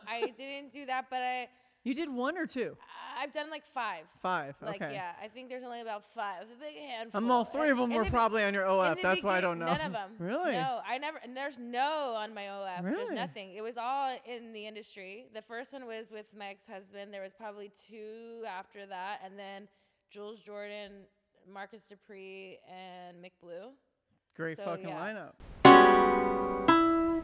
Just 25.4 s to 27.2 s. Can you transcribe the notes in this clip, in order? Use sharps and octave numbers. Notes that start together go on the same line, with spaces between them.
G3 G#3 B3 C#4 F#4
E4